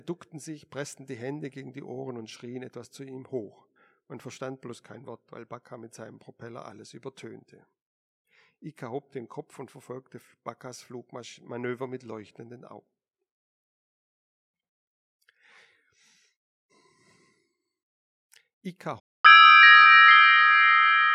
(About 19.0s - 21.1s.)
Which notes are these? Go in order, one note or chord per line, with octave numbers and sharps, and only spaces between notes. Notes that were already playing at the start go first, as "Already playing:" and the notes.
D#6 E6 G6 G#6 D7
A#6
C7 G7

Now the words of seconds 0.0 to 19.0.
duckten sich, pressten die Hände gegen die Ohren und schrien etwas zu ihm hoch. Man verstand bloß kein Wort, weil Baka mit seinem Propeller alles übertönte. Ika hob den Kopf und verfolgte Bakas Flugmanöver mit leuchtenden Augen. Ika